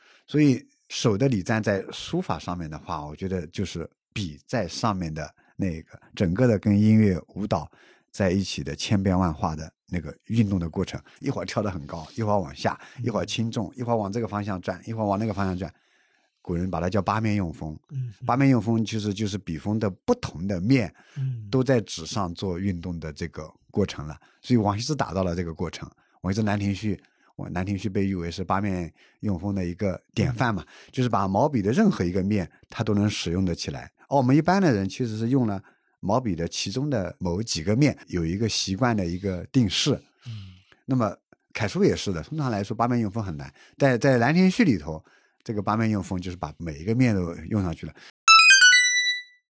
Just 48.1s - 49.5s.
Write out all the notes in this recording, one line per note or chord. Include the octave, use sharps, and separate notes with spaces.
E6
D#7
G6
F#6
B6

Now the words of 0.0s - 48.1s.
所以手的礼赞在书法上面的话，我觉得就是笔在上面的那个整个的跟音乐舞蹈在一起的千变万化的那个运动的过程，一会儿跳得很高，一会儿往下，一会儿轻重，一会儿往这个方向转，一会儿往那个方向转。古人把它叫八面用风，嗯八面用风其实就是笔锋的不同的面嗯都在纸上做运动的这个过程了。所以王羲之达到了这个过程。王羲之《兰亭序》，我《兰亭序》被誉为是八面用风的一个典范嘛，就是把毛笔的任何一个面它都能使用得起来。而我们一般的人其实是用了毛笔的其中的某几个面有一个习惯的一个定式。嗯那么楷书也是的，通常来说八面用风很难，在在《兰亭序》里头，这个八面用风就是把每一个面都用上去了。